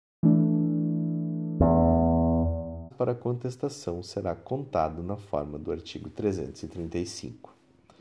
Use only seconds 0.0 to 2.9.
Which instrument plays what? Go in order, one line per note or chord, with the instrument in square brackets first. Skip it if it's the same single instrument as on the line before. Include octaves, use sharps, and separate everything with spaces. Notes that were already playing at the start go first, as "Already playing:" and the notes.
[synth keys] E3 A3 D4
[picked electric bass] E2